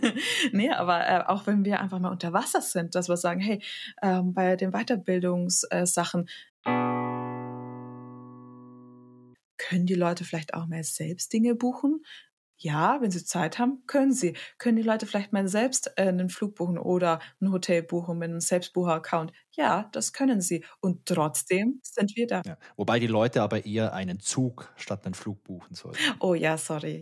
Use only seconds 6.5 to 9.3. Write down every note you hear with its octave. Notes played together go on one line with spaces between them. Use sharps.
B2 B3 D4 G#4